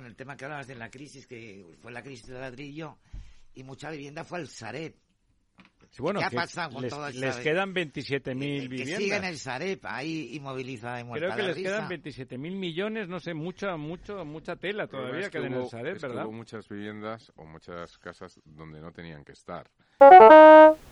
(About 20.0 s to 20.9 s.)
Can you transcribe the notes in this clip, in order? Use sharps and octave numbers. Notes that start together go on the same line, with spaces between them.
C#4
F#4
A3
D#4